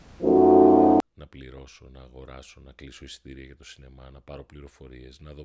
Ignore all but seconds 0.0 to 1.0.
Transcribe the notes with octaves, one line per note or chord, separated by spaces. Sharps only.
F#2 F3 A3 D#4 F#4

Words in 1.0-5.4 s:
να πληρώσω, να αγοράσω, να κλείσω εισιτήρια για το σινεμά, να πάρω πληροφορίες, να δω